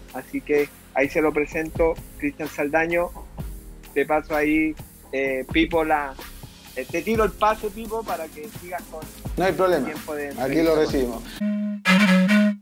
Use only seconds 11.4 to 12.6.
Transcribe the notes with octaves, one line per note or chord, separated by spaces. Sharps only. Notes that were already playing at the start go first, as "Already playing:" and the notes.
Already playing: G#3
F#3
G#3
F#3
G#3